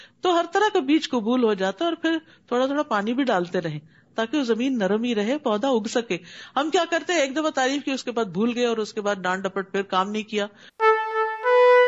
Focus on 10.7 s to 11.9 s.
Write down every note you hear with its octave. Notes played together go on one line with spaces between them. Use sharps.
A4
A4
B4